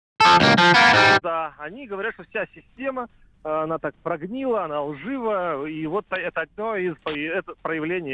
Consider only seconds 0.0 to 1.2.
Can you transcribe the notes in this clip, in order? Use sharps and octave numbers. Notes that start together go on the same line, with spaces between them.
F3 A4
C#2 A#3
F3
A#3 B3
G#2 G3